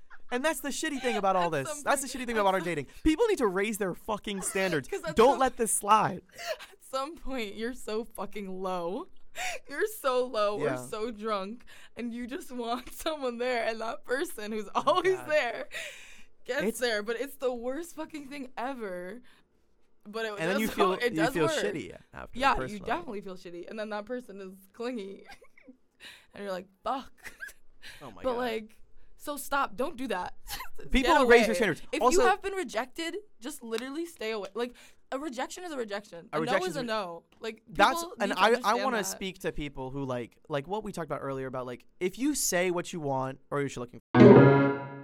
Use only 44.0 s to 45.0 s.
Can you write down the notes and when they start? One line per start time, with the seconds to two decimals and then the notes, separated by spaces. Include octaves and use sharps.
44.14 B2
44.20 G#3
44.25 G3
44.30 C3
44.36 C#3